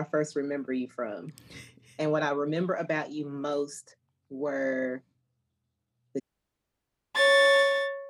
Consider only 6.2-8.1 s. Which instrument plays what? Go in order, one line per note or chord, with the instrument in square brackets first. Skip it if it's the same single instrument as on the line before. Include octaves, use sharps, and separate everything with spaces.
[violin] C#5 A6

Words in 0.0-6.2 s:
I first remember you from. And what I remember about you most were the